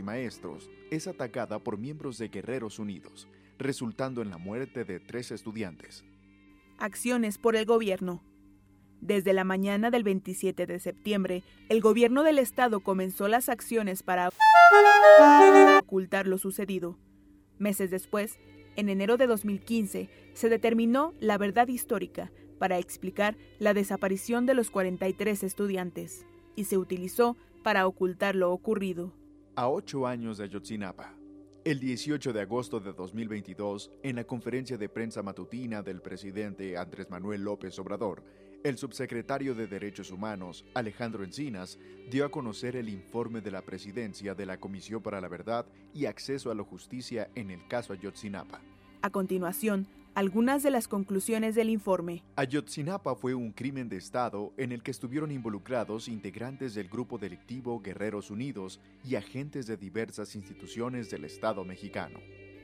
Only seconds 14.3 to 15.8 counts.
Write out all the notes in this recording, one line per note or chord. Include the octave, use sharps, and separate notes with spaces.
A5
F5
G#4
G#5
D#5
D4
G4
G4
D5